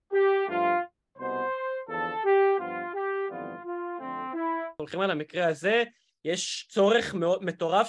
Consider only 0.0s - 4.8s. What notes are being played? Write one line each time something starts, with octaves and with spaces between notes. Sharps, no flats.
G4
G2 F3 A3 F4
C2 B2 B3 C5
E2 D3 F3 A4
G4
G2 F3 B3 F4
G4
G1 F2 E3 G3 B3 F4
F4
F2 D3 A3 C4
E4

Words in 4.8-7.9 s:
הולכים על המקרה הזה, יש צורך מאוד, מטורף